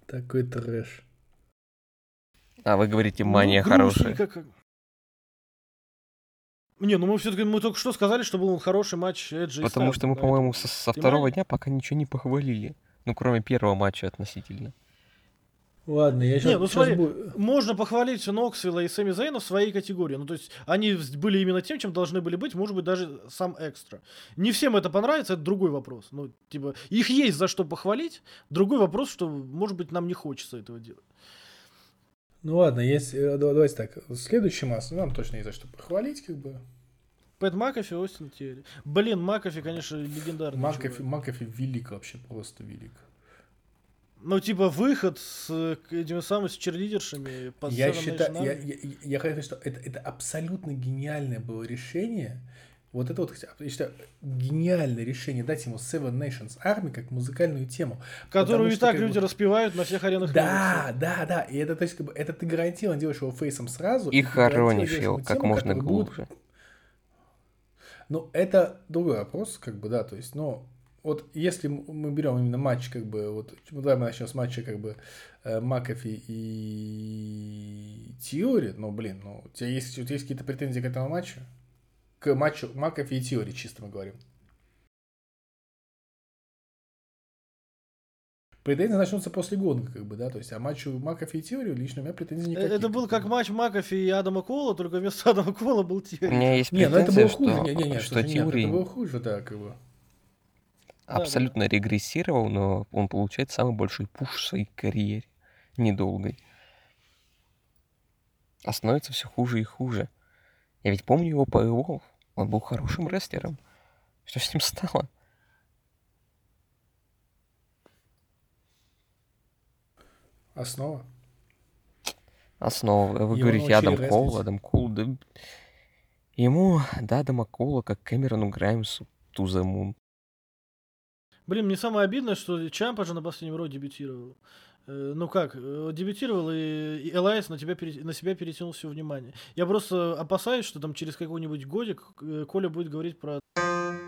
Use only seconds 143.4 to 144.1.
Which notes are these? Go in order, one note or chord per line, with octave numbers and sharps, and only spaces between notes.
F3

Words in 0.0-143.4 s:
Такой трэш. А вы говорите, ну, мания хорошая. грустненько как. Не, ну мы все-таки мы только что сказали, что был хороший матч Эджи Потому что мы, по-моему, со, со второго дня пока ничего не похвалили. Ну, кроме первого матча относительно. Ладно, я сейчас... Не, ну смотри, можно похвалить Ноксвилла и Сэмми Зейна в своей категории. Ну, то есть, они были именно тем, чем должны были быть, может быть, даже сам экстра. Не всем это понравится, это другой вопрос. Ну, типа, их есть за что похвалить. Другой вопрос, что, может быть, нам не хочется этого делать. Ну ладно, есть... э, да- Давайте так. Следующий масс, нам точно есть за что похвалить, как бы. Пэт Макафи, Остин Теори. Блин, Макафи, конечно, легендарный. Макафи. Макафи велик вообще, просто велик. Ну, типа, выход с этими самыми с черлидершами под Я считаю, я, я, я- я хочу сказать, что это, это абсолютно гениальное было решение. Вот это вот, я считаю, гениальное решение дать ему Seven Nations Army как музыкальную тему. Которую Потому и что, так как бы, люди распевают на всех аренах. Да, мира. да, да. И это, то есть, как бы, это ты гарантированно делаешь его фейсом сразу. И гарантированно хоронишь его как тему, можно которая будет- глубже. Ну, это другой вопрос, как бы, да, то есть, но вот если мы берем именно матч, как бы, вот, ну, давай мы начнем с матча, как бы, э, Макафи и Теори, ну, блин, ну, у тебя есть, у тебя есть какие-то претензии к этому матчу? К матчу Макафи и Теори, чисто мы говорим. Претензии начнутся после гонга, как бы, да, то есть, а матчу Макафи и Теори лично у меня претензий никаких. Это был как матч Макафи и Адама Кола, только вместо Адама Кола был У Терри. меня есть Не, ну это претензия, было хуже, что, не, не, не, что слушай, нет, это было хуже, да, как бы. абсолютно регрессировал, но он получает самый большой пуш в своей карьере. Недолгой. А становится все хуже и хуже. Я ведь помню его по. Он был хорошим рестлером. Что с ним стало? Основа. Основа. Вы Его говорите, Адам Кол, рестлить. Адам Кол, да... Ему, да, Адама Кола, как Кэмерону Граймсу, Moon. Блин, мне самое обидное, что Чампа же на последнем роде дебютировал. Э, Ну как, э, дебютировал, и, и Элайс на, тебя, пере- на себя перетянул все внимание. Я просто опасаюсь, что там через какой-нибудь годик э, Коля будет говорить про